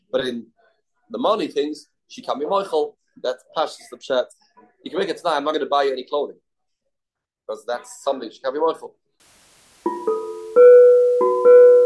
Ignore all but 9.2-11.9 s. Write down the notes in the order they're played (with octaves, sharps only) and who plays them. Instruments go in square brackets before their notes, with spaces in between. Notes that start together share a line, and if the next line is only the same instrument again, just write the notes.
[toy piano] F4
A4
B4
F#4
B4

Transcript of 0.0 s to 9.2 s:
But in the money things, she can be Michael, that's Pashas the Pshat. You can make it tonight, I'm not going to buy you any clothing. Because that's something she can be mindful.